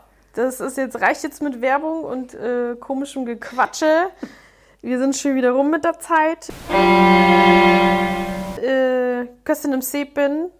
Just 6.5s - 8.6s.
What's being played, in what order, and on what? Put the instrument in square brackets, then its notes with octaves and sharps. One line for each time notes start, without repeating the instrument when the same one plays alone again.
[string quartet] F#3 G3 F4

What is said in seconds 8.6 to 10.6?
Äh, Köszönöm szépen.